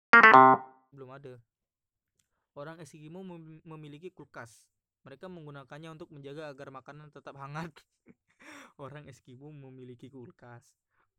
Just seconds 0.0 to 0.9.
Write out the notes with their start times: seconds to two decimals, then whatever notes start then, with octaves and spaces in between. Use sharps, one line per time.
0.13 A#3
0.23 A3
0.34 C3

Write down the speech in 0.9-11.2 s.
belum ada. Orang Eskimo memiliki kulkas. Mereka menggunakannya untuk menjaga agar makanan tetap hangat. Orang Eskimo memiliki kulkas.